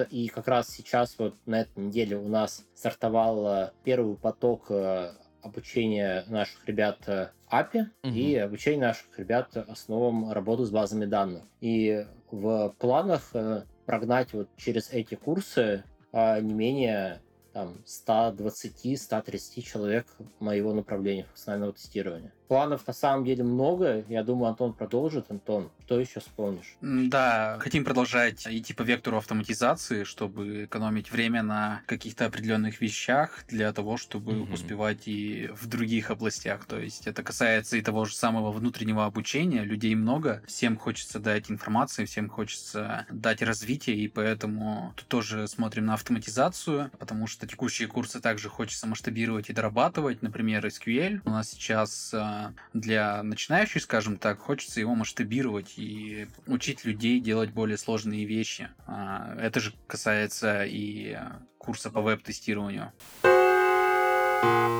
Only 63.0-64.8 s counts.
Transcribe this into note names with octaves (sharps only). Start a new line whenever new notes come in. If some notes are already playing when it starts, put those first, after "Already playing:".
F#4 G#4 C5 F#5
A#2